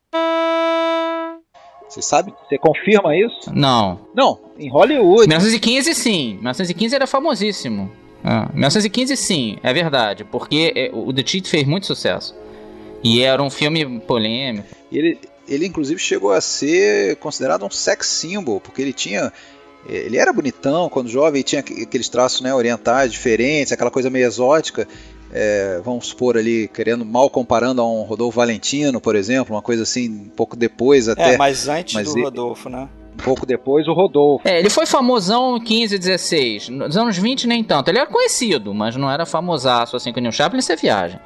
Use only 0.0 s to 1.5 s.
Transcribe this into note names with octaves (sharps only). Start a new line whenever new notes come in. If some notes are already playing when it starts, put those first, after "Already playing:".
E4